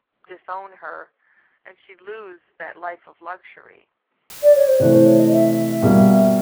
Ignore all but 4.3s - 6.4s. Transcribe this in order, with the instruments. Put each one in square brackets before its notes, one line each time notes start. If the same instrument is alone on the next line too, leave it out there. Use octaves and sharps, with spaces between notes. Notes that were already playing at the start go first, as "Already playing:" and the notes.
[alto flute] D5
C#5
C5
[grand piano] C3 E3 A3 [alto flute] B4
[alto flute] C5
C#5
D#5
E5
[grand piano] B2 G3 A#3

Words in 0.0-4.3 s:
disown her, and she'd lose that life of luxury.